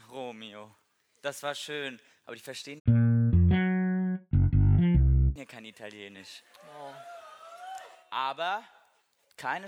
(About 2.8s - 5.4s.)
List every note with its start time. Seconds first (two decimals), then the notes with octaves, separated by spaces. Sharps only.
2.88 A#2
3.33 F2
3.51 F#3
4.33 F#1
4.53 G1
4.78 F3
4.94 C2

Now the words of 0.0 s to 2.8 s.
Romeo, das war schön, aber die verstehen